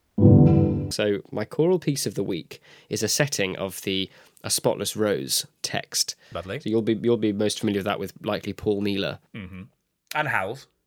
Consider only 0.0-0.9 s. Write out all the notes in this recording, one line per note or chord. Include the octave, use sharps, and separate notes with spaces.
E2 G2 D3